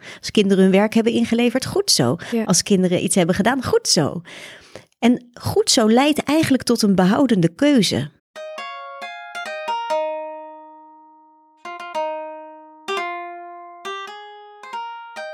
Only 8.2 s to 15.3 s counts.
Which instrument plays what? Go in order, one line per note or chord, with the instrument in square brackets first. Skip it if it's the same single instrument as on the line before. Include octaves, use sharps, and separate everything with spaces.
[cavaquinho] D#5 G5
C#5 F5
F5 G#5
F5
D#5 G5
A#4
D#4
F4
F4
D#4
G4
F4
G4
G#4
C5
A#4
D#5 G5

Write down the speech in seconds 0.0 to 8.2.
Als kinderen hun werk hebben ingeleverd, goed zo. Ja. Als kinderen iets hebben gedaan, goed zo. En goed zo leidt eigenlijk tot een behoudende keuze.